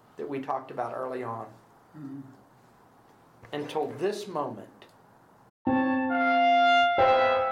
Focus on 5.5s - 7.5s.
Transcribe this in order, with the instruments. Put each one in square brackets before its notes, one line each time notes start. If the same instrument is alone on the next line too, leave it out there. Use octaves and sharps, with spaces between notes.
[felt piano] C4 [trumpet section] C#5 A5
[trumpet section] F5
[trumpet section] G#3 B3 E5 [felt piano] C5 G5